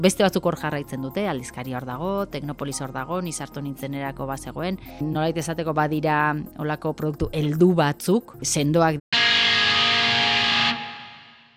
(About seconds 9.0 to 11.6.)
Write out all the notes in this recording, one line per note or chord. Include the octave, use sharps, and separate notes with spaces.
A#3 G#4